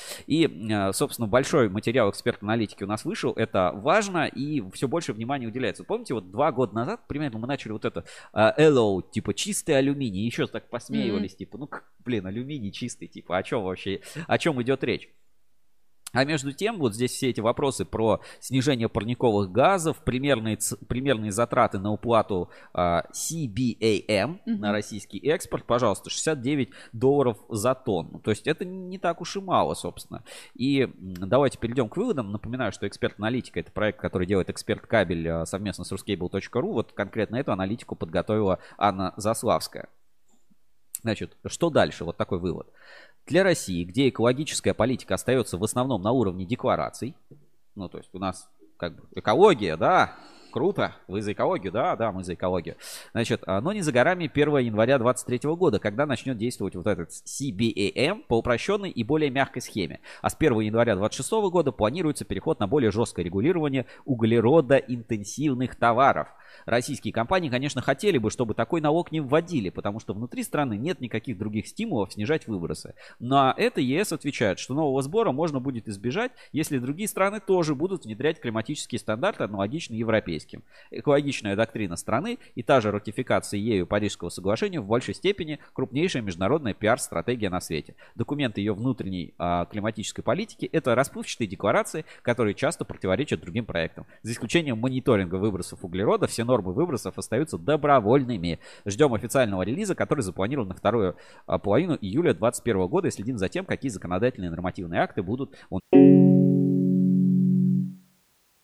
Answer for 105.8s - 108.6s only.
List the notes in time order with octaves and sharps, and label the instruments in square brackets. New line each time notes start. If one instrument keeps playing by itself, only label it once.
[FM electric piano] C#3 F#3